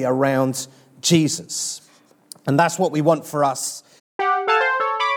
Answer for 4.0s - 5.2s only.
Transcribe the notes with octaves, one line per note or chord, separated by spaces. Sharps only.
G4 F#5
A4 F5 F#5 G#5 A5
C5
A4 C#5
C#5 B5 D6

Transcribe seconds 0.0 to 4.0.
around Jesus. And that's what we want for us